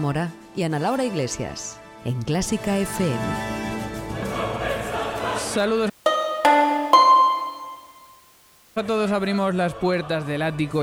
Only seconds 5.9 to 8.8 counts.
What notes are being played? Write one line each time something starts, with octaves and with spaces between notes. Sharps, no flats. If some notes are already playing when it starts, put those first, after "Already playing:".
D#5
D4
C6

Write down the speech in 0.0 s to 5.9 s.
Mora y Ana Laura Iglesias. En Clásica FM. Saludos